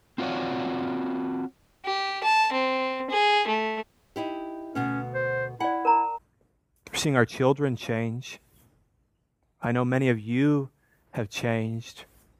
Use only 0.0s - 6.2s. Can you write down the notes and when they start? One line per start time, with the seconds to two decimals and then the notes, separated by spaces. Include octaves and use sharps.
0.18 C4 F4 F#4 G#4 C#5 D5
1.85 G4
2.24 A5
2.52 C4
3.10 G#4
3.47 A3
4.16 D#4 E4 G4
4.75 D2 B2 B3 C#4
5.14 C5
5.60 E4 D5 F#5 G#5
5.85 A#4 A5 A#5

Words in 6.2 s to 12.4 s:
We're seeing our children change. I know many of you have changed